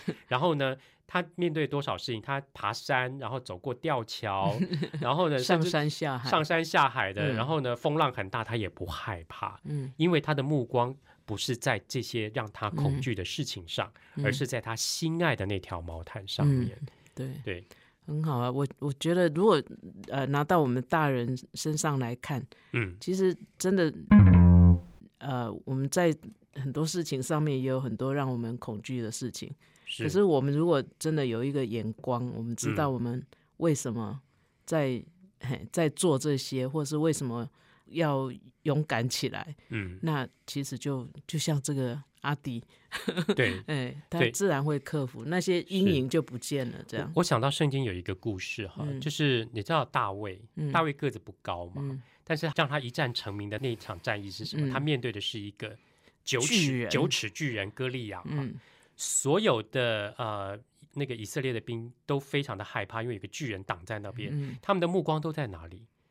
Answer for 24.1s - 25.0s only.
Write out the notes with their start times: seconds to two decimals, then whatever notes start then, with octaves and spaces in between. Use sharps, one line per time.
24.11 G#3
24.19 G#2
24.26 F#2
24.33 F2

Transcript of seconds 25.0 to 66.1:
呃我们在很多事情上面也有很多让我们恐惧的事情。是。可是我们如果真的有一个眼光，我们知道嗯我们为什么在、嘿在做这些，或是为什么要勇敢起来，嗯，那其实就就像这个阿迪，对。哎，他对。自然会克服那些阴影就不见了。这样，我想到圣经有一个故事哈，嗯。就是你知道大卫，嗯。大卫个子不高嘛，嗯。但是让他一战成名的那一场战役是什么？嗯。他面对的是一个九尺九尺巨人歌利亚，嗯。所有的呃那个以色列的兵都非常的害怕，因为有个巨人挡在那边，嗯。他们的目光都在哪里？